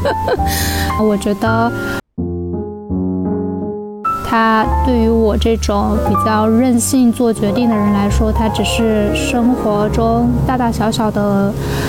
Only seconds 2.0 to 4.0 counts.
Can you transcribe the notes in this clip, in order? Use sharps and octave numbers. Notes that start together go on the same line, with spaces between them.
F2
G#3
F#2
G#3
G#3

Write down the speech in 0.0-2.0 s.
我觉得。